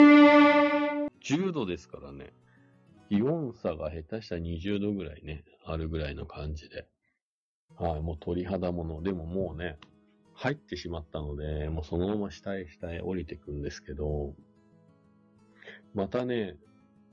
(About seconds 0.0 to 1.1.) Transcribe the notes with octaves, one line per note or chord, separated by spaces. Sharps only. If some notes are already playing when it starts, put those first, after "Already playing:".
Already playing: D4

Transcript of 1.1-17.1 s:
10度ですからね。気温差が下手したら20度ぐらいね、あるぐらいの感じで。はい、もう鳥肌もの。でももうね、入ってしまったので、もうそのまま下へ下へ降りてくんですけど、またね、